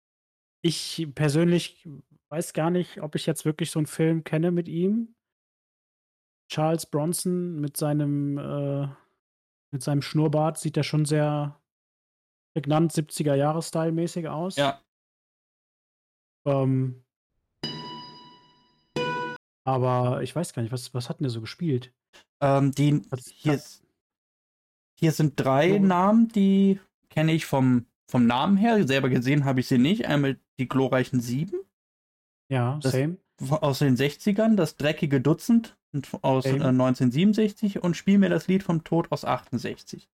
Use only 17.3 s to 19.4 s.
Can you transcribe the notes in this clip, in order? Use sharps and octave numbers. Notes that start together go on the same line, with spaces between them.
B5
B4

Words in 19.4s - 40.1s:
aber ich weiß gar nicht, was, was hat denn der so gespielt? Ähm, die, Was, hier, ist- hier sind drei So. Namen, die kenne ich vom, vom Namen her. Selber gesehen habe ich sie nicht. Einmal die glorreichen Sieben ja, das- same. aus den 60ern, das dreckige Dutzend aus äh, Same. 1967 und Spiel mir das Lied vom Tod aus 68.